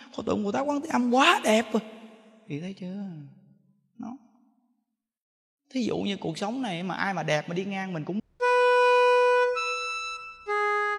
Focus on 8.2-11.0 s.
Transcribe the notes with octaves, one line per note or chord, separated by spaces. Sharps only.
B4
E6
G#4